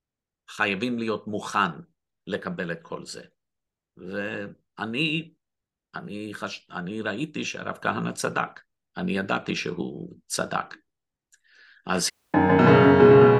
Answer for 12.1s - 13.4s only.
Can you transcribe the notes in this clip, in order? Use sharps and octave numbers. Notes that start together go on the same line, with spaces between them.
F#2 D#3
F#2
B2
F#2 C#3
F#2
B2 G#3
C#3
B2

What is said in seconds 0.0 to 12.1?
חייבים להיות מוכן לקבל את כל זה. ואני אני, חש... אני ראיתי שהרב כהנא צדק, אני ידעתי שהוא צדק. אז